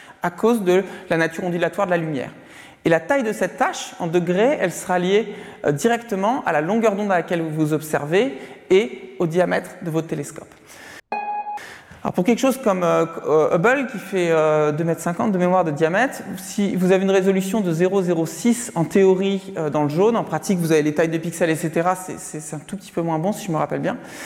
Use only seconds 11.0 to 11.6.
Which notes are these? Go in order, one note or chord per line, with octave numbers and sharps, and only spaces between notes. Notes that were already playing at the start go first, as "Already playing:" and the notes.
G#5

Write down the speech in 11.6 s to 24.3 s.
Alors pour quelque chose comme euh, euh, Hubble qui fait 2,50 m de mémoire de diamètre, si vous avez une résolution de 0,06 en théorie dans le jaune, en pratique vous avez les tailles de pixels, etc. C'est un tout petit peu moins bon si je me rappelle bien.